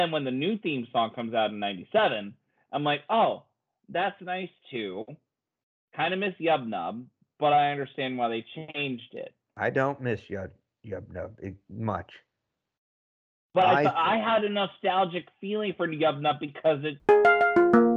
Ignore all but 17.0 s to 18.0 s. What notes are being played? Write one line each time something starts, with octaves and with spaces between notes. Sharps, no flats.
G#4
F5
F5
F4
A#3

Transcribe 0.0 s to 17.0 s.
then when the new theme song comes out in '97, I'm like, oh, that's nice too. Kind of miss Yubnub, but I understand why they changed it. I don't miss Yub Yub Nub much. But I, I th- I had a nostalgic feeling for Yubnub because it